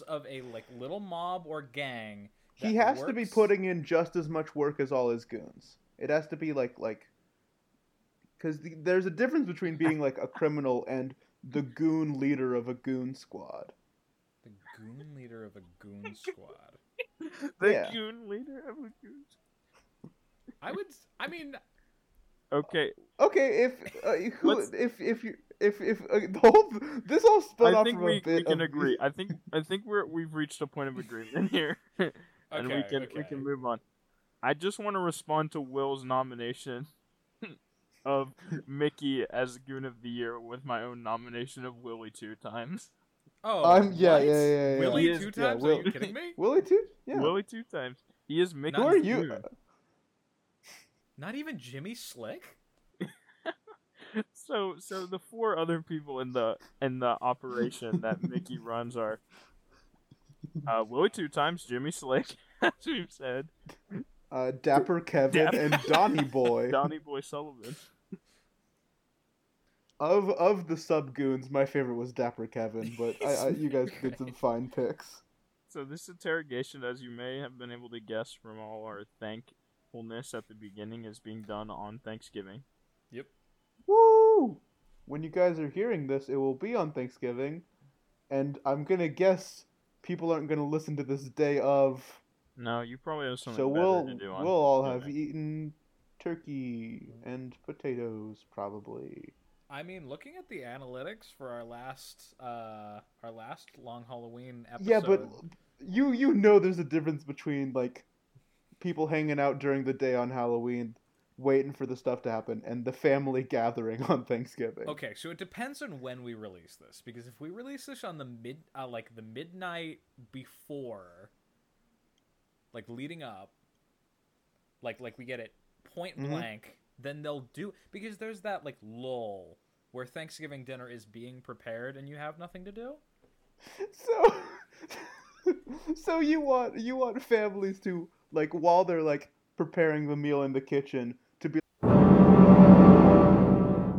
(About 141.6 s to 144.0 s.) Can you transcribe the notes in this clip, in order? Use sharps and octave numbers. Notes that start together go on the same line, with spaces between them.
F#1 B1 F2 D3 E3 G3